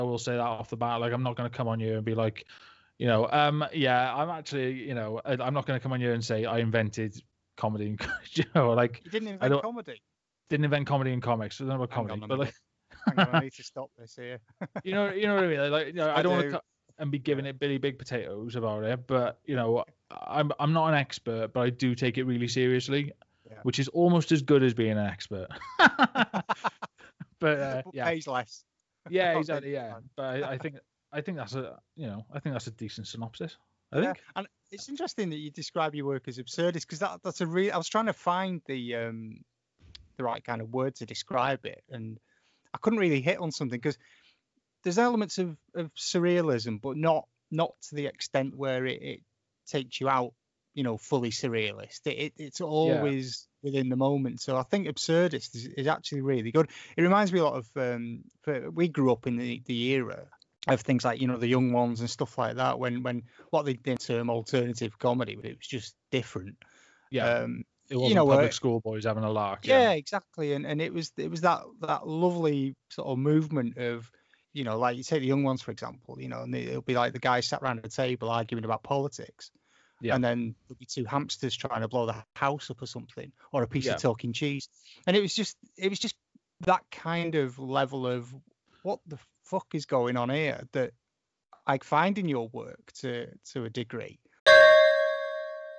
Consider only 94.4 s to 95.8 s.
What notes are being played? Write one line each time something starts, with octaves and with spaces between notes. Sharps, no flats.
C#5 D#5 C#6 G6 G#6 C7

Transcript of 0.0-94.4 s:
I will say that off the bat. Like I'm not going to come on you and be like, you know, um, yeah, I'm actually, you know, I'm not going to come on here and say I invented comedy. you know, like you didn't invent comedy. Didn't invent comedy in comics. I don't know about comedy, but like, Hang on, I need to stop this here. you know, you know what I mean? Like, you know, I, I don't do. want to. and be giving it Billy Big Potatoes about it, but you know, I'm I'm not an expert, but I do take it really seriously, Yeah. which is almost as good as being an expert. but uh, yeah, pays less. yeah, exactly, yeah. But I, I think I think that's a you know I think that's a decent synopsis. I Yeah, think. and it's interesting that you describe your work as absurdist because that that's a real. I was trying to find the um the right kind of word to describe it, and I couldn't really hit on something because there's elements of, of surrealism, but not not to the extent where it, it takes you out, you know, fully surrealist. It, it it's always within the moment. So I think absurdist is, is actually really good. It reminds me a lot of um, for, we grew up in the the era of things like you know the young ones and stuff like that when when what they did term alternative comedy but it was just different Yeah, um it wasn't know, public uh, school boys having a lark. yeah, exactly and and it was it was that that lovely sort of movement of you know like you take the young ones for example you know and it'll be like the guys sat around a table arguing about politics Yeah. and then there'll be two hamsters trying to blow the house up or something or a piece Yeah. of talking cheese and it was just it was just that kind of level of what the fuck is going on here that I find in your work to to a degree.